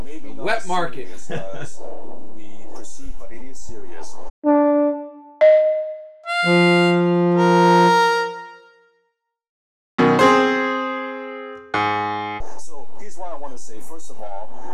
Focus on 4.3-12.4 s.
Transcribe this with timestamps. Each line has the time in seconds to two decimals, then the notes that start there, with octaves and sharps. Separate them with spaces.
4.45 D4
5.41 D#5
6.26 F5
6.45 F3
7.35 A#4
9.98 F#2 B2 D#3
10.19 C4 G#4 C5
11.74 G#2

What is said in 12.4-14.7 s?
So here's what I want to say. First of all,